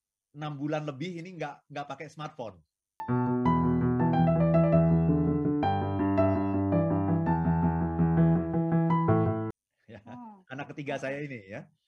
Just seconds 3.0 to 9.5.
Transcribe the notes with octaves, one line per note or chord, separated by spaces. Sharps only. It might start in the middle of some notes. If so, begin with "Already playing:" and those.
Already playing: A5
B2
B2
E2 B5
B2
B2
E3 A5
E2 G5
E5
E3 D5
E3 E5
D5
E2 E5
E2
D3
D3
D3
G2 G5
G2
G2
G2 E5
G2
G2
E3 D5
G2
E3
E2 A5
E2
E2
E3
E2
E3
E3
E3
E3
E3 B5
A2
A2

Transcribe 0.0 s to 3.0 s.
enam bulan lebih ini nggak nggak pakai smartphone.